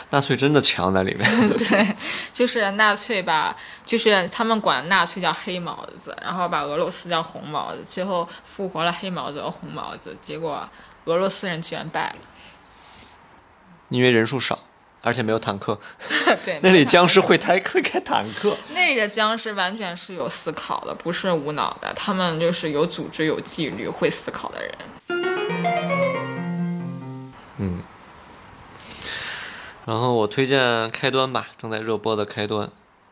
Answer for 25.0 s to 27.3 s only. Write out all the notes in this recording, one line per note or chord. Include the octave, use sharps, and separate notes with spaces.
F4
F#4
G#4
F3 A#4
F5
F3
D#5
C3 C#5
C5
C3 A#4
F3
F3
C3
C3